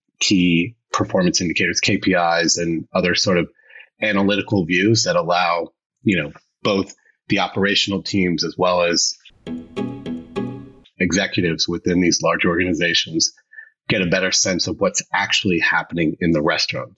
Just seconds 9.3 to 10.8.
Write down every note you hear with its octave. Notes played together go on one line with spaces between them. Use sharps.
E2
B2 G#3 C#4
E2
B2 G#3 C#4